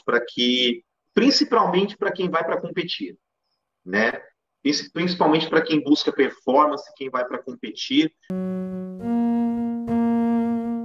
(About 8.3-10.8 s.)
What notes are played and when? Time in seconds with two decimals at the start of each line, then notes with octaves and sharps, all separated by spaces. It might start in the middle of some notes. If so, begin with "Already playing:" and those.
Already playing: F#3
9.02 A#3
9.89 A#3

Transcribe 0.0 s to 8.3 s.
para que, principalmente para quem vai para competir, né? Principalmente para quem busca performance, quem vai para competir,